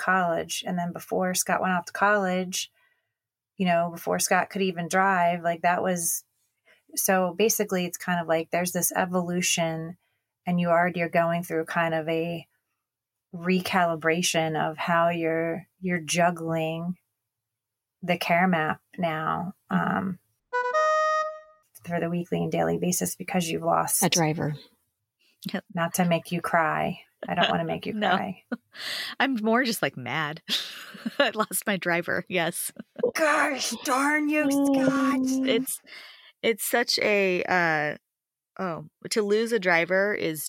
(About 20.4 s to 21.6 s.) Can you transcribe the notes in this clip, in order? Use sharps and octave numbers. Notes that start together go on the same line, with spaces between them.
B4
B4
D#5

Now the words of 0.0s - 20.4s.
college and then before Scott went off to college you know before Scott could even drive like that was so basically it's kind of like there's this evolution and you already are going through kind of a recalibration of how you're you're juggling the care map now mm-hmm. um,